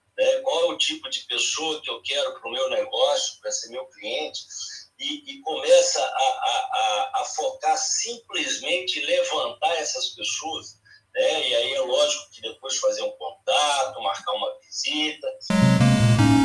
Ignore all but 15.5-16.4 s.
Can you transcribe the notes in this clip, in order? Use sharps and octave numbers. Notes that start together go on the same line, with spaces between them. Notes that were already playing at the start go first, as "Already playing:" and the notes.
Already playing: F#3 G#3
C3
C3 G#3 A#3
A#2
A2 C#4 D#4